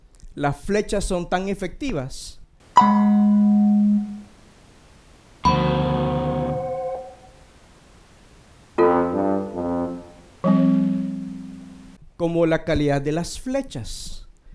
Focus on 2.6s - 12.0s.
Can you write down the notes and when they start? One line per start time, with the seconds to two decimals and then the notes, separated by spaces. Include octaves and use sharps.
2.77 G#3 F#5 B5
5.45 D2 B2 D#3 F3 C5 F#5 B5
8.78 F2 C#4 F4 A4
9.13 G2
9.54 F2
10.44 F3 G3 C4